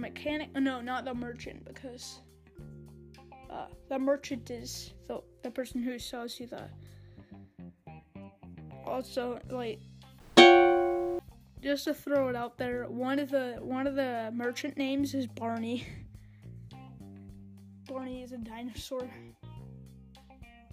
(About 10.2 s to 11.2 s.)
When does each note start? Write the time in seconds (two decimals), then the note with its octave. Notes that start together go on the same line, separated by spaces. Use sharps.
10.37 F4 C#5 F#5 G5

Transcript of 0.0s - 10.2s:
mechanic. No, not the merchant because uh, the merchant is the the person who sells you the also like